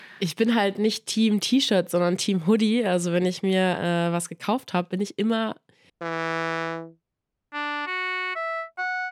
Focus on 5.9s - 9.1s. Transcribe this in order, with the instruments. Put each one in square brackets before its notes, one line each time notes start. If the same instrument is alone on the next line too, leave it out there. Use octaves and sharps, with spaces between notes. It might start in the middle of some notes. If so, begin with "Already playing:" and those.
[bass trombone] E3
[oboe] D4
F#4
E5
F#5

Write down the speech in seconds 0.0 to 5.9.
Ich bin halt nicht Team T-Shirt, sondern Team Hoodie. Also wenn ich mir äh, was gekauft habe, bin ich immer